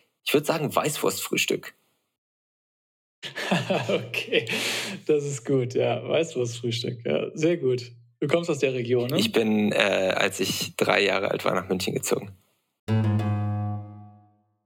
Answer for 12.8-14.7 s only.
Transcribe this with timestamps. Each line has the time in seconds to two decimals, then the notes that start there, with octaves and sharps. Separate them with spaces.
12.88 A2
13.04 G#2
13.19 G#2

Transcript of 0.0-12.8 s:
Ich würde sagen Weißwurstfrühstück. okay, das ist gut, ja. Weißwurstfrühstück, ja, sehr gut. Du kommst aus der Region, ne? Ich bin, äh, als ich drei Jahre alt war, nach München gezogen.